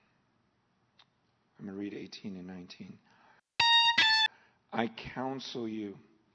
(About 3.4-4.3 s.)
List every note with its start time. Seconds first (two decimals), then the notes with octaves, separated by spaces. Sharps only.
3.60 A#5
3.98 E4 A5